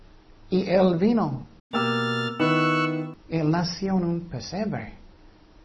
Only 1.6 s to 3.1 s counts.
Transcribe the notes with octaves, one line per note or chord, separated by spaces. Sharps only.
B2 A#3 G4 E6 F6 A6
D#3 B3 E4 C#6 E6 F#6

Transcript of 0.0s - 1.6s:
Y Él vino.